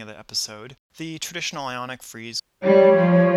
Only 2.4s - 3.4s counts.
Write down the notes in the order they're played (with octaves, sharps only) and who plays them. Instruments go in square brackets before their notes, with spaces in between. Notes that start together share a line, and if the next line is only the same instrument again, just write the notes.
[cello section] G3 [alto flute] C#5
[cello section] F3